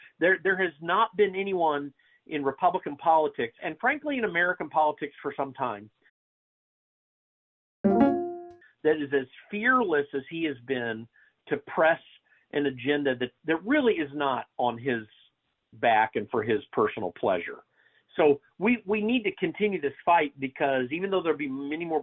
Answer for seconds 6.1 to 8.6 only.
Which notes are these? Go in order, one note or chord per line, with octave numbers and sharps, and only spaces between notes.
G3
F4
A#3
C#4
F4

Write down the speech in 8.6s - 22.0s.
that is as fearless as he has been to press an agenda that, that really is not on his back and for his personal pleasure. So we we need to continue this fight because even though there'll be many more